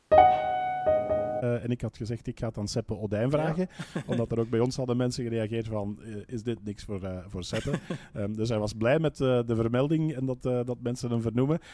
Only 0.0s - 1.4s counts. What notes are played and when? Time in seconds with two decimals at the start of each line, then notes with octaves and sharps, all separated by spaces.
0.12 D#5
0.18 F#5
0.86 D#5
1.10 D#5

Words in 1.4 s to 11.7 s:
Uh, en ik had gezegd, ik ga het aan Seppe Odijn vragen. Ja. omdat er ook bij ons hadden mensen gereageerd van, is dit niks voor, voor Seppe? um, dus hij was blij met de vermelding en dat, dat mensen hem vernoemen.